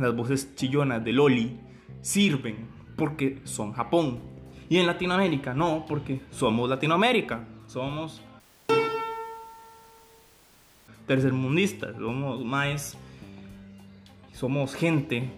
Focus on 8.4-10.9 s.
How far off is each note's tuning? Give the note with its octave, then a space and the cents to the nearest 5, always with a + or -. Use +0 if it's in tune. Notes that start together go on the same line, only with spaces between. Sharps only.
A4 +45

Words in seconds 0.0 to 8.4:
las voces chillonas de Loli sirven porque son Japón. Y en Latinoamérica no, porque somos Latinoamérica. Somos